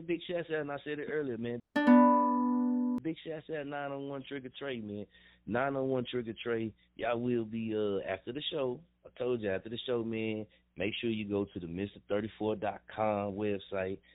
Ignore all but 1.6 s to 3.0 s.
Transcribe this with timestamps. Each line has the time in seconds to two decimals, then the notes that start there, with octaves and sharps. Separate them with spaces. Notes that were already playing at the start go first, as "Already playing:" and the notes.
1.76 D4
1.87 B3